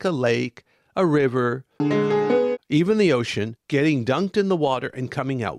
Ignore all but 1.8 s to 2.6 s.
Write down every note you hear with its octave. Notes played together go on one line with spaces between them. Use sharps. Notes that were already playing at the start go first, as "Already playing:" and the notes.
Already playing: D3 G#4
G#3
G#4
B3